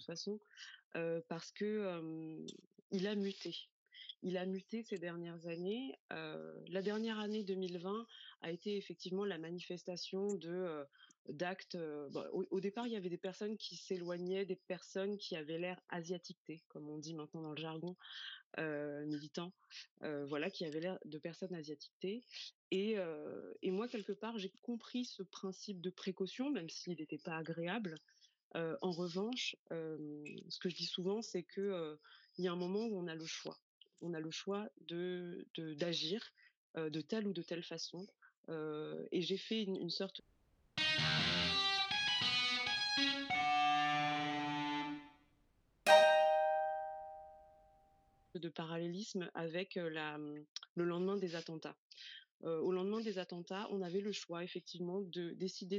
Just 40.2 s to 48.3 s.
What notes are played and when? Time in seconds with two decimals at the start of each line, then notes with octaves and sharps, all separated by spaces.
40.78 D#4
40.99 D#2
41.20 F2
41.43 G4
41.91 G#5
42.08 B5
42.22 B3
42.67 G#5
42.98 C#4
43.31 D4 F#5
45.86 D#5 G5 A#5